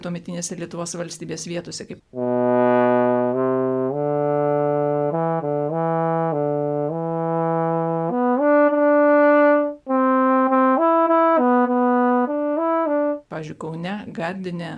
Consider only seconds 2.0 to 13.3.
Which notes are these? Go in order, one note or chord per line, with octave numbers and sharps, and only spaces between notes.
B2
C3
D3
E3
D3
E3
D3
E3
B3
D4
D4
C4
C4
E4
E4
B3
B3
D4
E4
D4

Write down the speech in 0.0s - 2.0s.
tuometinėse Lietuvos valstybės vietose, kaip,